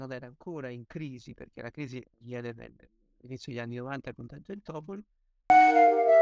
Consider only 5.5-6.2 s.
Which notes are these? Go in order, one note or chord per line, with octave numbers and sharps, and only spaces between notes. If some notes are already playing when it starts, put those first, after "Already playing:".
Already playing: D#4 F#5
A#4
F5
G4
F5
E5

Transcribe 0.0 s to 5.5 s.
non era ancora in crisi, perché la crisi viene all'inizio degli anni 90 con Tangentopoli,